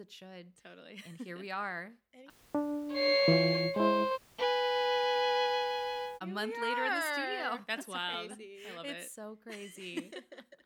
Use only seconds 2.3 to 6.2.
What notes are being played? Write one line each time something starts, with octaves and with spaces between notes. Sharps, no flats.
D4
C#5 C7
E3 F4
G#3 E4 C5
B4 G#5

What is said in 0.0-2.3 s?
it should. totally. And here we are, And